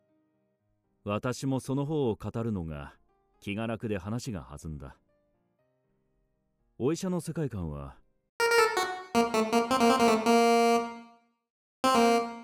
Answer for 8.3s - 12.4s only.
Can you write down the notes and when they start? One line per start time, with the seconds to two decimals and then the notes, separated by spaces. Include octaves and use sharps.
8.40 A#4
8.51 A#4
8.58 A4
8.77 F#4
9.15 A#3
9.34 A3
9.53 A#3
9.71 C4
9.80 A#3
9.90 C4
9.99 A#3
10.08 A3
10.26 A#3
11.84 C4
11.95 A#3